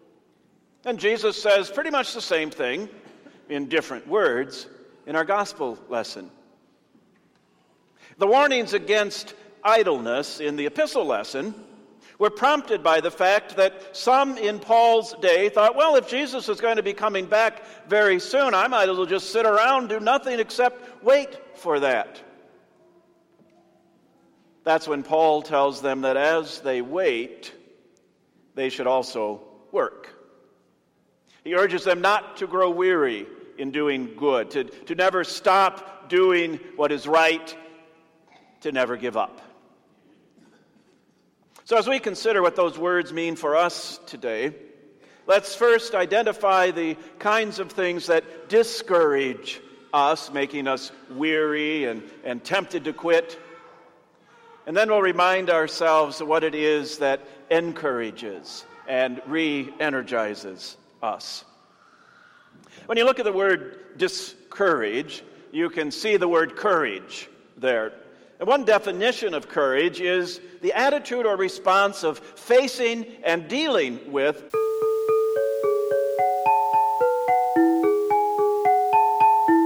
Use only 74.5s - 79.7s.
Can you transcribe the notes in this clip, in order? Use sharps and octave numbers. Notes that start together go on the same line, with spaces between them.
A4
A4
A4
C#5
G#4
C#5
F#5
A5
A5
B4
F#5
E4
G#4
G#5
G#4
F#5
A5
A5
E4